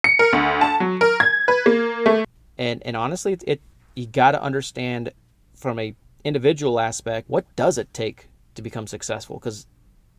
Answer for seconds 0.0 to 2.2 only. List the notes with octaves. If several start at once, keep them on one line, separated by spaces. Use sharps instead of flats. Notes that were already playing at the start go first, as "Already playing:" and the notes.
C#7
A#4
D2
A5
F#3
A#4
G#6
B4
A#3
A3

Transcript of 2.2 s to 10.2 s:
And and honestly, it, it you got to understand from a individual aspect what does it take to become successful because